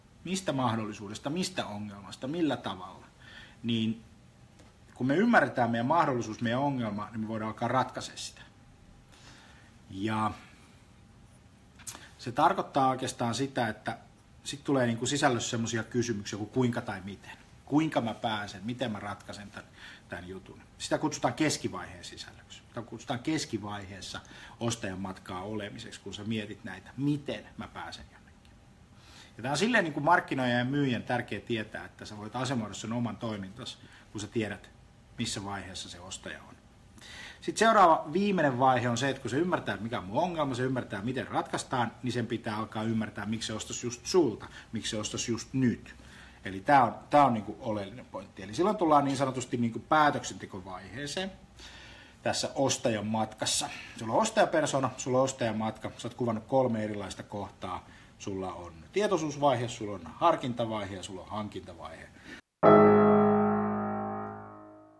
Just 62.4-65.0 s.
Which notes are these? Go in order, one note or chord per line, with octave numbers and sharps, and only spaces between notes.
G#1 G#2 E5